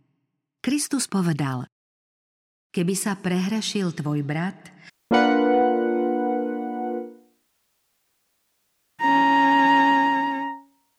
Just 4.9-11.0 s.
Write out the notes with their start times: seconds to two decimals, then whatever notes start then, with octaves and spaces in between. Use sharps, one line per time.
5.11 A#3 D4 F4 A#4 B4 F#5
9.01 C#4 A#5